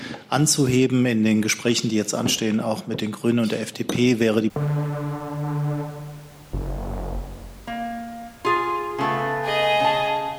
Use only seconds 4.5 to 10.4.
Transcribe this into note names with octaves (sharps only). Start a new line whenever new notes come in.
D3
F#1
A#3
F4 G#4 G#5
C#3 A3 B3
G#4 D#5
C#3 A5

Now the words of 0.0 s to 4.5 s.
anzuheben. In den Gesprächen, die jetzt anstehen, auch mit den Grünen und der FDP, wäre die